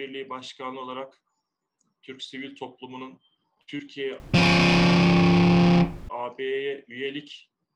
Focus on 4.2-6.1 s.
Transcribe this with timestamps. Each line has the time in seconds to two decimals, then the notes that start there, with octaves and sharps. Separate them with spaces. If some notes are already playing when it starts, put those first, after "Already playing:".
4.34 F3 C#4